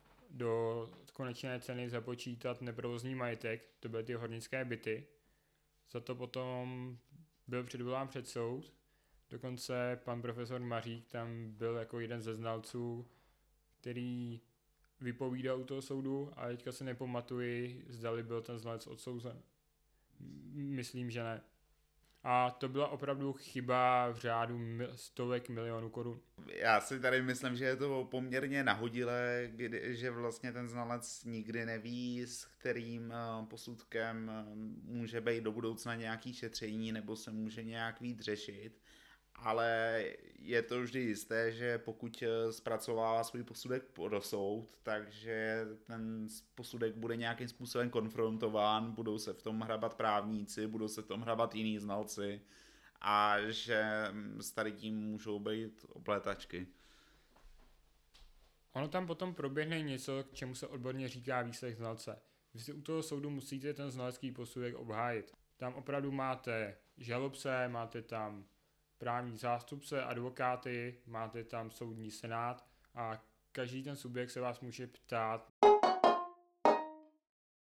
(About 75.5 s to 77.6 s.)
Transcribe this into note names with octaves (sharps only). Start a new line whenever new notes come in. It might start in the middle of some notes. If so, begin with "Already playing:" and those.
G#4
F#4
F4
D#4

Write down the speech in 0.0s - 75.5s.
do konečné ceny započítat neprovozní majetek, to byly ty hornické byty. Za to potom byl předvolán před soud. Dokonce pan profesor Mařík tam byl jako jeden ze znalců, který vypovídal u toho soudu, ale teďka se nepamatuji, zdali byl ten znalec odsouzen. Myslím, že ne. A to byla opravdu chyba v řádu stovek milionů korun. Já si tady myslím, že je to poměrně nahodilé, kdy, že vlastně ten znalec nikdy neví, s kterým eh, posudkem eh, může být do budoucna nějaký šetření nebo se může nějak víc řešit ale je to vždy jisté, že pokud eh, zpracovává svůj posudek pro soud, takže ten posudek bude nějakým způsobem konfrontován, budou se v tom hrabat právníci, budou se v tom hrabat jiní znalci a že mm, s tady tím můžou být oplétačky. Ono tam potom proběhne něco, k čemu se odborně říká výslech znalce. Vy si u toho soudu musíte ten znalecký posudek obhájit. Tam opravdu máte žalobce, máte tam právní zástupce, advokáty, máte tam soudní senát a každý ten subjekt se vás může ptát